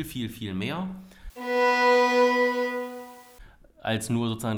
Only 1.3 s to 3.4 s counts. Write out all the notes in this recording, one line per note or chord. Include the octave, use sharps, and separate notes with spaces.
B3 B4